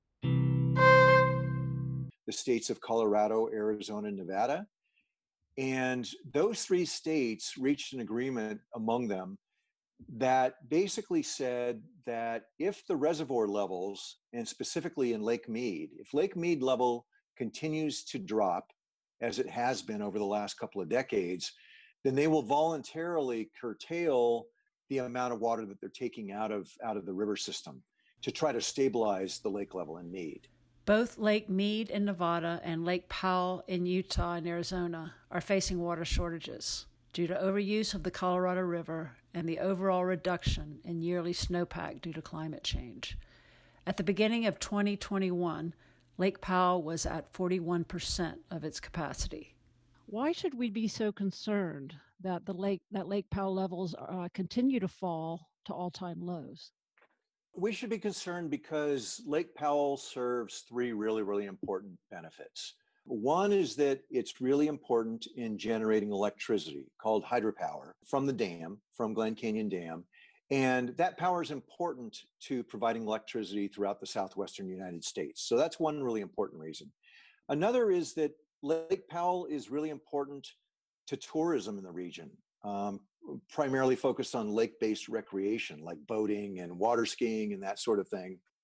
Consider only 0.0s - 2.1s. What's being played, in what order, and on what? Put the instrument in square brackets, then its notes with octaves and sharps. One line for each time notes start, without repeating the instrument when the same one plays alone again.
[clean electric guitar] C2 C3 E3
[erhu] C5